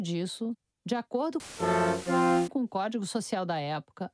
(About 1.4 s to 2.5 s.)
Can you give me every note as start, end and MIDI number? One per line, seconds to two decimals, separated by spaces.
1.60 1.94 42
1.60 1.94 53
1.60 1.94 57
1.60 1.94 69
2.07 2.40 53
2.07 2.40 60
2.07 2.40 65